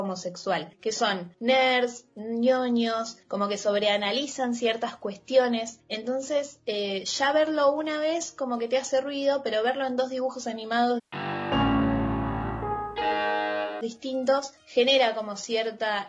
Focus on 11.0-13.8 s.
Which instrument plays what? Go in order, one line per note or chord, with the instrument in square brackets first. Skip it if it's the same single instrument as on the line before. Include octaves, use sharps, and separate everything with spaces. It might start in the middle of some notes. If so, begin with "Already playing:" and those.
[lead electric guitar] G2 D3
[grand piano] A1 C#4 F7
G#4
[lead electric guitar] D#4 G#4 [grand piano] A#4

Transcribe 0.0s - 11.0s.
homosexual, que son nerds, ñoños, como que sobreanalizan ciertas cuestiones. Entonces, eh, ya verlo una vez como que te hace ruido, pero verlo en dos dibujos animados